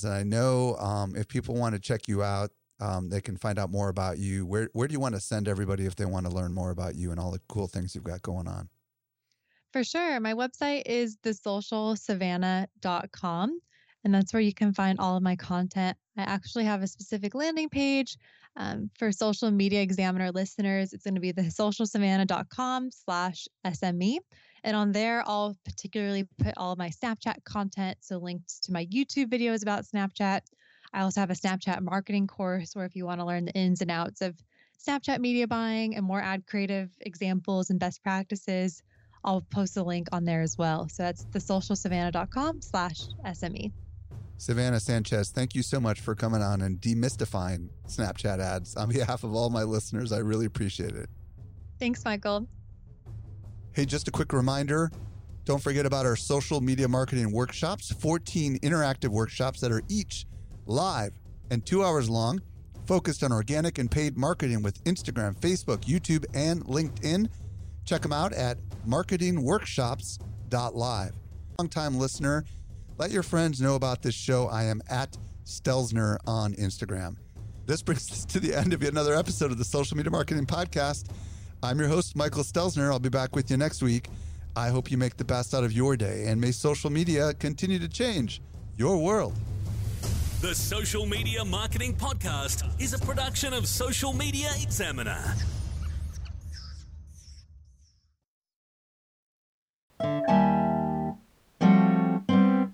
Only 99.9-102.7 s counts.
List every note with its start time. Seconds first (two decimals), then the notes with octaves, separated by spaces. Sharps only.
100.00 D3 E5
100.28 D#2 G3 G4 E5 G#5 A5
101.61 F3 G3 A3 C4 F#4 C#5
102.29 G3 B3 C4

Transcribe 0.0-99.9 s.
And I know um, if people want to check you out, um, they can find out more about you. Where, where do you want to send everybody if they want to learn more about you and all the cool things you've got going on? For sure. My website is thesocialsavannah.com, and that's where you can find all of my content. I actually have a specific landing page um, for social media examiner listeners. It's going to be the socialsavannah.com slash SME. And on there, I'll particularly put all my Snapchat content. So links to my YouTube videos about Snapchat. I also have a Snapchat marketing course where if you want to learn the ins and outs of Snapchat media buying and more ad creative examples and best practices, I'll post a link on there as well. So that's thesocialsavannah.com slash SME. Savannah Sanchez, thank you so much for coming on and demystifying Snapchat ads. On behalf of all my listeners, I really appreciate it. Thanks, Michael. Hey, just a quick reminder don't forget about our social media marketing workshops 14 interactive workshops that are each live and two hours long, focused on organic and paid marketing with Instagram, Facebook, YouTube, and LinkedIn. Check them out at marketingworkshops.live. Long-time listener, let your friends know about this show. I am at Stelzner on Instagram. This brings us to the end of yet another episode of the Social Media Marketing Podcast. I'm your host, Michael Stelzner. I'll be back with you next week. I hope you make the best out of your day and may social media continue to change your world. The Social Media Marketing Podcast is a production of Social Media Examiner.